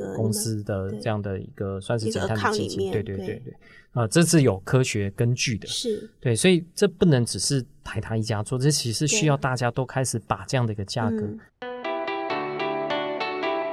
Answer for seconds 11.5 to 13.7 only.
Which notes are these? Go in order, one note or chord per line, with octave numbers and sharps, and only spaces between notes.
B3
E4 G4
E4 G4
D2 D3 A3 F#4 A4
E4 G4
D4 F#4
F#4 A4
E4 G4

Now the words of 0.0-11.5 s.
公司的这样的一个算是减碳的基金，对对对对，啊、呃，这是有科学根据的，是。对，所以这不能只是台他一家做，这其实需要大家都开始把这样的一个价格